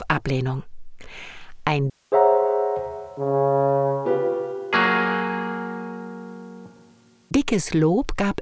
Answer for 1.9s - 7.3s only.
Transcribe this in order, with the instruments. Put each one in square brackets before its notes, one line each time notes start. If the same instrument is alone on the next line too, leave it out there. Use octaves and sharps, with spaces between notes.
[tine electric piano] G#4 C5 C#5 E5 F#5 A#5
[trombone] C#3
[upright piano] F4 G4 B4
[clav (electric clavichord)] F#3 A#3 G#4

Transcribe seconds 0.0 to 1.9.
Ablehnung. Ein